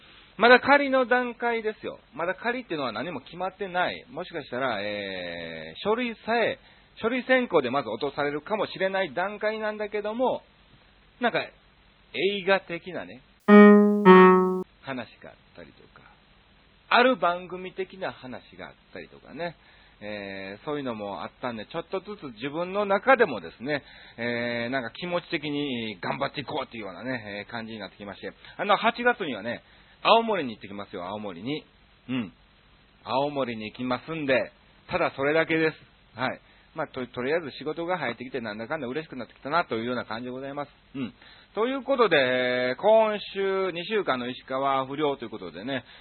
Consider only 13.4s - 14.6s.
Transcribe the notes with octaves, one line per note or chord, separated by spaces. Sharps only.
G#3
F#3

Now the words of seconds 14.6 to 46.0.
話があったりとか、ある番組的な話があったりとかね、えー、そういうのもあったんで、ちょっとずつ自分の中でもですね、えー、なんか気持ち的に頑張っていこうっていうようなね、えー、感じになってきまして、あの、8月にはね、青森に行ってきますよ、青森に。うん。青森に行きますんで、ただそれだけです。はい。まあ、と、とりあえず仕事が入ってきてなんだかんだ嬉しくなってきたなというような感じでございます。うん。ということで、今週2週間の石川不良ということでね、